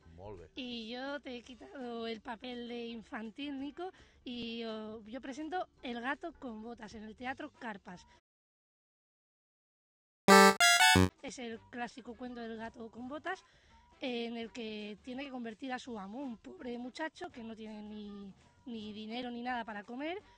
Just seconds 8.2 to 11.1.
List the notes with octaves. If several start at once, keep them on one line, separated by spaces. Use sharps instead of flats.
G3 G4 A4
F5 G#6 B6
F#5 A5 G#6
F#2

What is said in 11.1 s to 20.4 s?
Es el clásico cuento del gato con botas en el que tiene que convertir a su amo, un pobre muchacho que no tiene ni, ni dinero ni nada para comer,